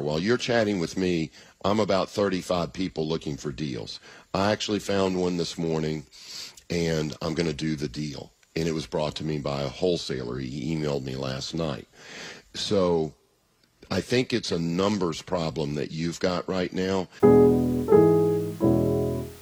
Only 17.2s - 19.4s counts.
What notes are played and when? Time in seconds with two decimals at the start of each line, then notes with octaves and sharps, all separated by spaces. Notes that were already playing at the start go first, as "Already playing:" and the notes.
17.22 E2 B2 G#3 B3 D4 G#4
17.88 A4
17.92 G#2 E3 G#3 G#4
18.60 E2 B2 G#3 C#4 E4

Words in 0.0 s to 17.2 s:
While you're chatting with me, I'm about 35 people looking for deals. I actually found one this morning, and I'm going to do the deal. And it was brought to me by a wholesaler. He emailed me last night. So I think it's a numbers problem that you've got right now.